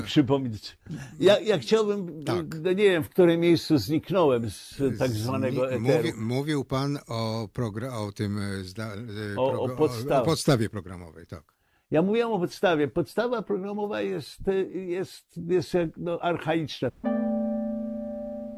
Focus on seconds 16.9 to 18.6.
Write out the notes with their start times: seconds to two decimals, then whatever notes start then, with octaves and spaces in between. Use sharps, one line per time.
17.04 A3 B3 D5 G5